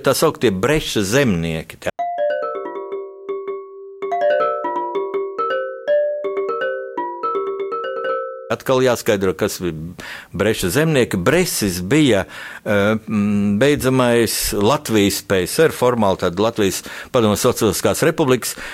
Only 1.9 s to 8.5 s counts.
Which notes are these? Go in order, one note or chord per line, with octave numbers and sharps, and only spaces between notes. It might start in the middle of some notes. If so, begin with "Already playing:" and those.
F5
D5
C5
A#4
G4
F4
G4
G4
G4
G4
G4
F5
D5
C5
A#4
F4
F4
G4
G4
A#4
C5
D5
G4
G4
A#4
C5
F4
A#4
G4
G4
G4
A#4
C5
A#4
C5
A#4